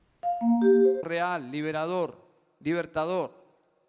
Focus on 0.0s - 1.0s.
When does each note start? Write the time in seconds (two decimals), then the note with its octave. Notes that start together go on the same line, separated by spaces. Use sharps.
0.23 F5
0.41 A#3
0.62 G4
0.85 C5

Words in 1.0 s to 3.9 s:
real, liberador, libertador,